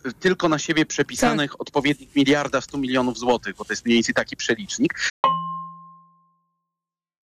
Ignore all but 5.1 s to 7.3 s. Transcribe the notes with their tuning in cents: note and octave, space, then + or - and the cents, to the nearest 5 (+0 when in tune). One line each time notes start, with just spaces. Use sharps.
C6 +25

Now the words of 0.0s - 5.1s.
tylko na siebie przepisanych tak. odpowiednich miliarda 100 milionów złotych, bo to jest mniej więcej taki przelicznik.